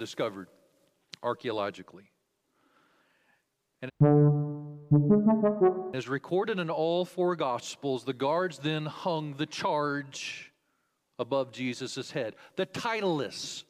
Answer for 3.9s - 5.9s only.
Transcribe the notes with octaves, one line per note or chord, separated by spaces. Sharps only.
D3
D3
G#3
A3
G#3
F#3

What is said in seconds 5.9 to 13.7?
as recorded in all four Gospels, the guards then hung the charge above Jesus' head. The titulus